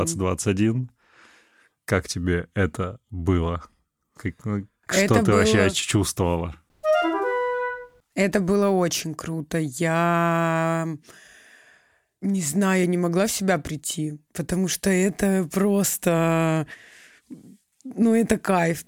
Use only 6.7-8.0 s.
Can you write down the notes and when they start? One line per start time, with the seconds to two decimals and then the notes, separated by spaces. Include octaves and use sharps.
6.84 D#5
6.93 F5
7.03 E4
7.13 G4
7.23 B4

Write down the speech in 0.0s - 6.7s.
2021. Как тебе это было? Как, ну, что это ты было... вообще чувствовала?